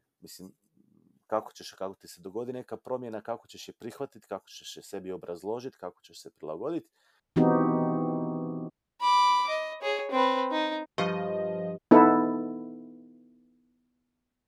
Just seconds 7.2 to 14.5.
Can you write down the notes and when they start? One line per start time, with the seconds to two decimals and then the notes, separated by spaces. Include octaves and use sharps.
7.36 E3 B3 C4 D#4 F#4 G4
9.01 B5 D6
9.49 D#5
9.82 G#4 C#5
10.11 C4 B4
10.52 D#4
10.98 G2 F3 D#5
11.91 B3 D#4 E4 A4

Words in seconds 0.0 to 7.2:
Mislim, kako ćeš, kako ti se dogodi neka promjena, kako ćeš je prihvatiti, kako ćeš je sebi obrazložiti, kako ćeš se prilagoditi.